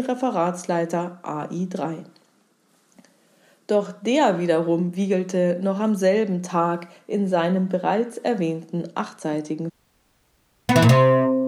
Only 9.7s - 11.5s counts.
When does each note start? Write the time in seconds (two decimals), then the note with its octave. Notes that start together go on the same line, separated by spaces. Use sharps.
10.69 B3
10.76 E3
10.82 A#2
10.89 C3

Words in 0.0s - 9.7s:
Referatsleiter AI3. Doch der wiederum wiegelte noch am selben Tag in seinem bereits erwähnten achtseitigen